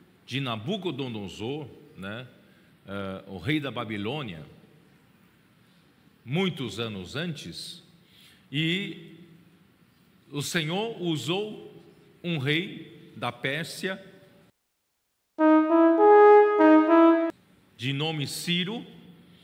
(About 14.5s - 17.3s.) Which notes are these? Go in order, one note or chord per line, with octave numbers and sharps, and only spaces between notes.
D#4
E4
G#4
D#4
E4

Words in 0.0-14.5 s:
de Nabucodonosor, né, uh, o rei da Babilônia, muitos anos antes, e o Senhor usou um rei da Pérsia